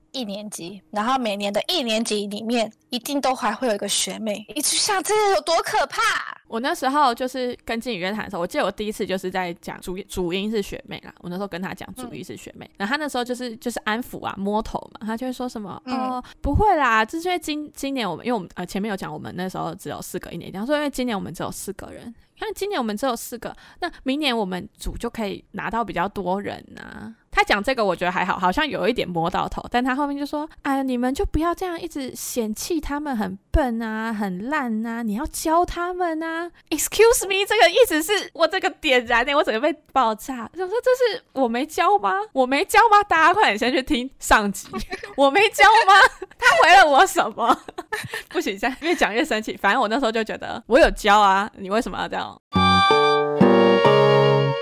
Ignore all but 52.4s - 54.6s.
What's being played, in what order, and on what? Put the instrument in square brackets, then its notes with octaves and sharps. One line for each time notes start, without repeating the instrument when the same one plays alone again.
[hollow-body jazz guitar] F#2 [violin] G5 D6
[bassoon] D3 [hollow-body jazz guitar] A4
[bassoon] A#2 [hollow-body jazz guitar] G3 B3 F4 [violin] A#4 C#5
[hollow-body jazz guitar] C#3 D5 A#5 [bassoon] G#3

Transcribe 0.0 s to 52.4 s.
一年级，然后每年的一年级里面，一定都还会有一个学妹。你去想这有多可怕？我那时候就是跟经理约谈的时候，我记得我第一次就是在讲主主音是学妹啦。我那时候跟他讲主音是学妹，嗯、然后他那时候就是就是安抚啊摸头嘛，他就会说什么、嗯、哦不会啦，这是因为今今年我们因为我们呃前面有讲我们那时候只有四个一年级，他说因为今年我们只有四个人，看今年我们只有四个，那明年我们组就可以拿到比较多人呐、啊。他讲这个我觉得还好，好像有一点摸到头，但他后面就说哎呀你们就不要这样一直嫌弃他们很笨啊很烂啊，你要教他们啊。Excuse me，这个意思是我这个点燃的，我整个被爆炸。想说这是我没教吗？我没教吗？大家快点先去听上集，我没教吗？他回了我什么？不行，现在越讲越生气。反正我那时候就觉得我有教啊，你为什么要这样？